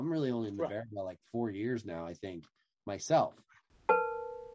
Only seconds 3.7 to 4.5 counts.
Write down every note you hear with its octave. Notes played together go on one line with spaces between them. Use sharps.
A#4 B4 A5